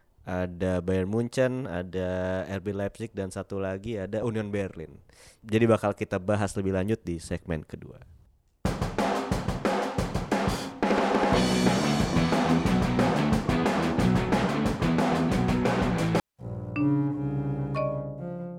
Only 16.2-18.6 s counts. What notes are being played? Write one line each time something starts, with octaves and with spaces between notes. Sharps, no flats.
A#1 G2
C#3 D4
C2 C#3
D5 D#5 C#6
F3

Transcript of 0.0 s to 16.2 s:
ada Bayern Munchen, ada RB Leipzig dan satu lagi ada Union Berlin. Jadi bakal kita bahas lebih lanjut di segmen kedua.